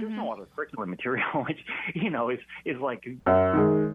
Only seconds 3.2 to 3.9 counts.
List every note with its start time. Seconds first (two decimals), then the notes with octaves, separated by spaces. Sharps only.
3.26 F#2
3.53 D#3 G#3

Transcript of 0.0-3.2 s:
there's no mm-hmm. other curriculum material, which, you know, is, is like